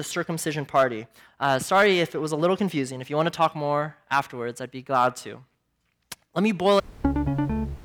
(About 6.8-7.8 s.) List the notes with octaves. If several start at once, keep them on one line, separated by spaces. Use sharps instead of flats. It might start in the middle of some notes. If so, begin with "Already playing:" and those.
C#2 C#4
D4
C#3 C#4
D4
C#2 A3